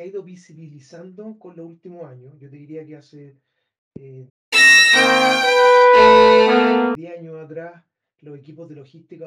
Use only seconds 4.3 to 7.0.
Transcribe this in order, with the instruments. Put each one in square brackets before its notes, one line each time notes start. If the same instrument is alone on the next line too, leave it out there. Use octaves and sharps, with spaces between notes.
[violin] E6 A#6
[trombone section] D#3 A#3 C4 [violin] G5
[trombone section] B4
[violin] A3
[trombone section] A#3 B3